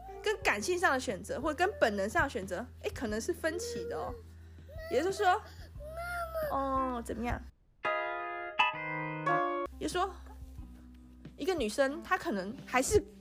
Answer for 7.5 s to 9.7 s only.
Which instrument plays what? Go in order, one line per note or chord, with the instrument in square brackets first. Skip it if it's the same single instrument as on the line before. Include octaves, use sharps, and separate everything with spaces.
[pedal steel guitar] F4 G#4 B4 [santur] D#5
[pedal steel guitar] G#4 A5 B5
D#3 B4 C5
[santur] D4 F4 C#5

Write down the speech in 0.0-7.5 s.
跟感性上的选择，或者跟本能上的选择，诶，可能是分歧的哦，也就是说，哦，怎么样？